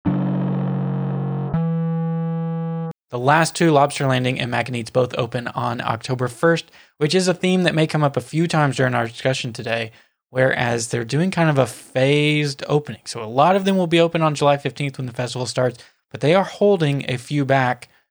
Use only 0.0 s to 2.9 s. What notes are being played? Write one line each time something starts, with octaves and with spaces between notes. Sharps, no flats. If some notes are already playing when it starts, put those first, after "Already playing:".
C#3 F#3 D4
E3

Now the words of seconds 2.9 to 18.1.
The last two, Lobster Landing and Mac and Eats, both open on October 1st, which is a theme that may come up a few times during our discussion today. Whereas they're doing kind of a phased opening. So a lot of them will be open on July 15th when the festival starts, but they are holding a few back